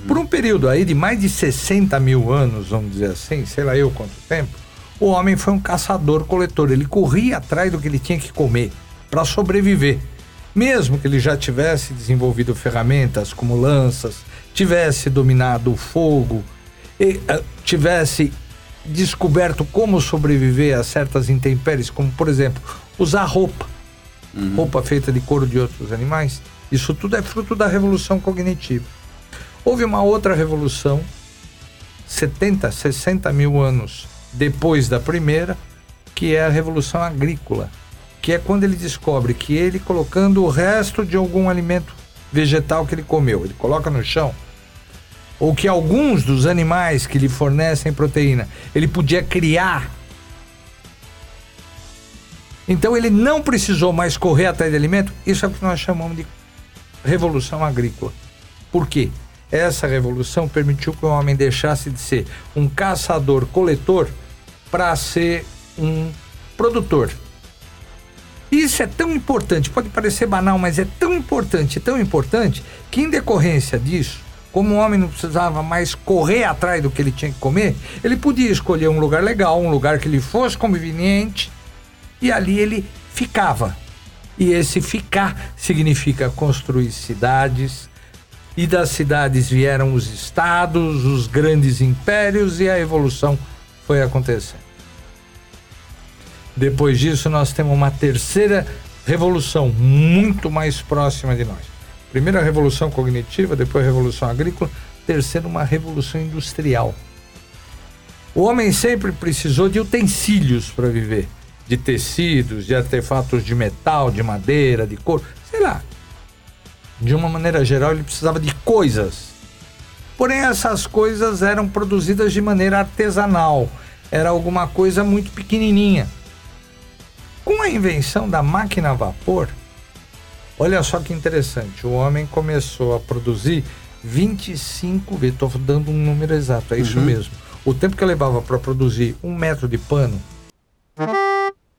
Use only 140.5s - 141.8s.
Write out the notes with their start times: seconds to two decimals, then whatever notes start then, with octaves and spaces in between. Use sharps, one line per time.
140.99 D#3
141.06 A3
141.13 G4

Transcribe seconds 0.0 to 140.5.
Por um período aí de mais de 60 mil anos, vamos dizer assim, sei lá eu quanto tempo, o homem foi um caçador-coletor. Ele corria atrás do que ele tinha que comer para sobreviver. Mesmo que ele já tivesse desenvolvido ferramentas como lanças, tivesse dominado o fogo, e, uh, tivesse descoberto como sobreviver a certas intempéries, como por exemplo, usar roupa, uhum. roupa feita de couro de outros animais, isso tudo é fruto da revolução cognitiva. Houve uma outra revolução, 70, 60 mil anos depois da primeira, que é a Revolução Agrícola, que é quando ele descobre que ele colocando o resto de algum alimento vegetal que ele comeu, ele coloca no chão, ou que alguns dos animais que lhe fornecem proteína, ele podia criar. Então ele não precisou mais correr atrás de alimento. Isso é o que nós chamamos de revolução agrícola. Por quê? Essa revolução permitiu que o homem deixasse de ser um caçador-coletor para ser um produtor. Isso é tão importante, pode parecer banal, mas é tão importante, tão importante, que em decorrência disso, como o homem não precisava mais correr atrás do que ele tinha que comer, ele podia escolher um lugar legal, um lugar que lhe fosse conveniente, e ali ele ficava. E esse ficar significa construir cidades, e das cidades vieram os estados, os grandes impérios e a evolução foi acontecendo. Depois disso, nós temos uma terceira revolução muito mais próxima de nós. Primeiro a revolução cognitiva, depois a revolução agrícola, terceiro uma revolução industrial. O homem sempre precisou de utensílios para viver, de tecidos, de artefatos de metal, de madeira, de couro, sei lá. De uma maneira geral, ele precisava de coisas. Porém, essas coisas eram produzidas de maneira artesanal. Era alguma coisa muito pequenininha. Com a invenção da máquina a vapor, olha só que interessante, o homem começou a produzir 25 vezes. Estou dando um número exato, é isso Uhum. mesmo. O tempo que eu levava para produzir um metro de pano,